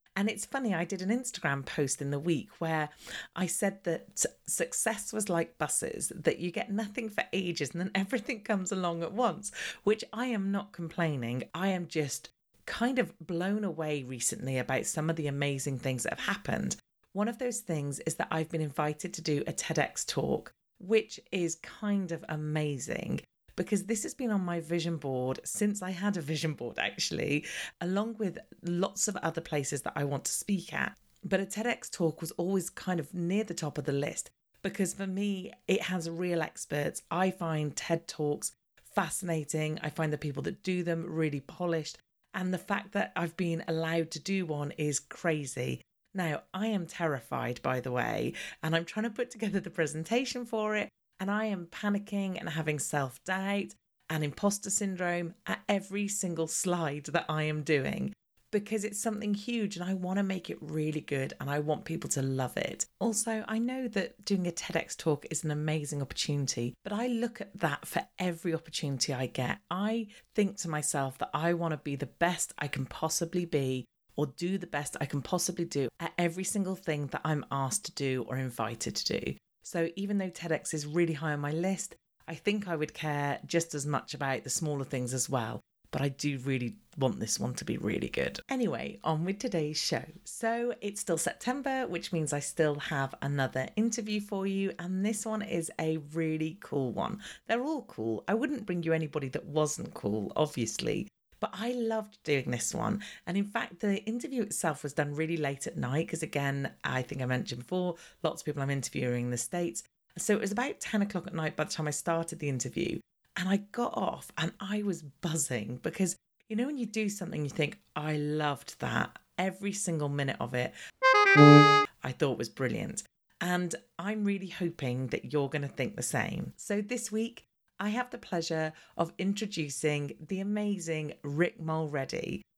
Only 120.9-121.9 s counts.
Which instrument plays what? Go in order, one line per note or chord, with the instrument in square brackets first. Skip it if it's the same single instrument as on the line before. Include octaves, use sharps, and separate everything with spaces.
[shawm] C5
G#4
G4
[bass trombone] D3 [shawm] G#4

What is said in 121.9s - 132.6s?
I thought was brilliant. And I'm really hoping that you're going to think the same. So this week, I have the pleasure of introducing the amazing Rick Mulready.